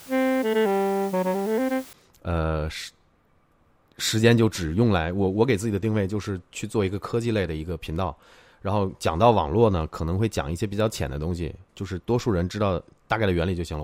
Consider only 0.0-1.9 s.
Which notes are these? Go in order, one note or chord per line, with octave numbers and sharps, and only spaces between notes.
C4
A3
A3
G3
F#3
F#3
G3
A3
C4
C4